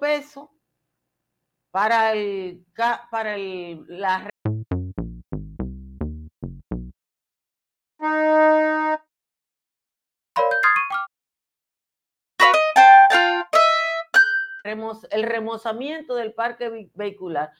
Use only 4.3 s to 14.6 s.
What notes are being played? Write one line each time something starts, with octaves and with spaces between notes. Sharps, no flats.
A2
F#2
A#1
G#1
C2
D#2
F#1
B1
D#4
A#4 C#5 D5 F5 B5 C6
G6
C6 D#6 F6 G#6 A6 C7
C#6 D#7
G5 D6 F6
F#4 B4 D#5 F5
D#5
C5 G5 A5
F4 F5 G5 A5
D#5 E5
F#6 G6